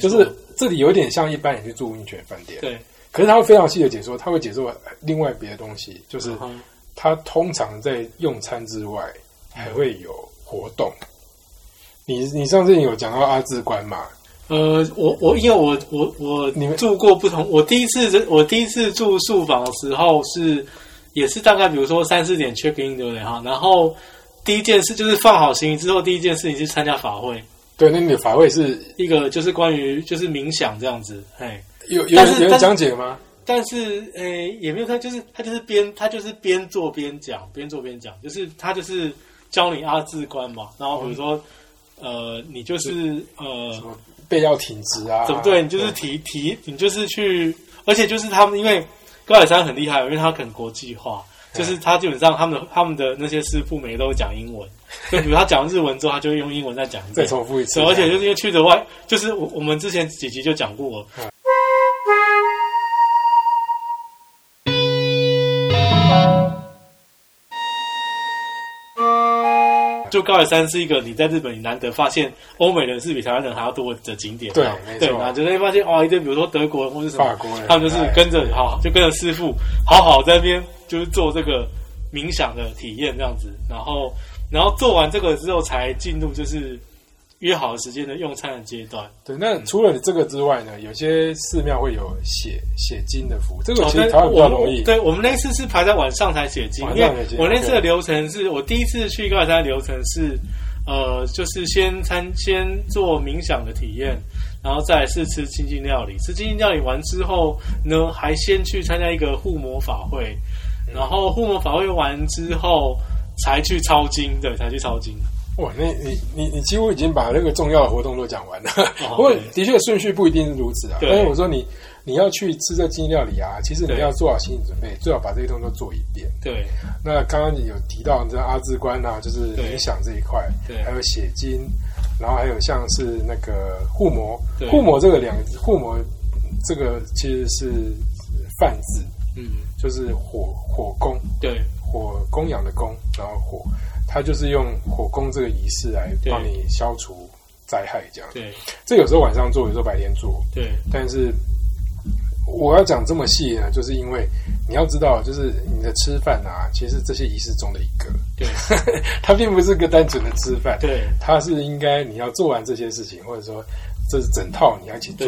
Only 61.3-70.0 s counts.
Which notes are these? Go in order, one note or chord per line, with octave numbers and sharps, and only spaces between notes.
C5 B5
G#4
A#5
C#3 B4
G2 G#4 F5
D#3 E3 G#3 A3 E4
C2 G2 E4 C#5 F#5
A#5
A#3 D6
G#5